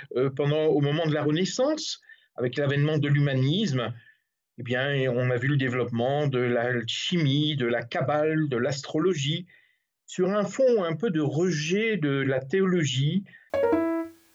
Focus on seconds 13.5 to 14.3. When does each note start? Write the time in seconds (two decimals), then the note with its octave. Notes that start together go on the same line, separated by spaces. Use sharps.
13.54 C#5
13.63 A#4
13.72 E4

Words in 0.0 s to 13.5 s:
euh, pendant, au moment de la Renaissance, avec l'avènement de l'humanisme, eh bien, on a vu le développement de la chimie, de la cabale, de l'astrologie, sur un fond un peu de rejet de la théologie,